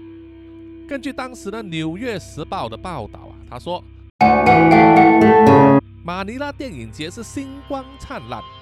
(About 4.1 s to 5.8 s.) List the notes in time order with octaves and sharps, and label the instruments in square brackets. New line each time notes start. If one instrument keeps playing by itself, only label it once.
[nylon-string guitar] D2 [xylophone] F#5 G#5
[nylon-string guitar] E3 [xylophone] F#5 G#5
[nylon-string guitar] A3 [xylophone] F5 G5
[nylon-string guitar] A3 [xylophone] F#5
[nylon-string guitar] A3
C#3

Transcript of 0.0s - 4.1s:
根据当时的《纽约时报》的报道啊，他说。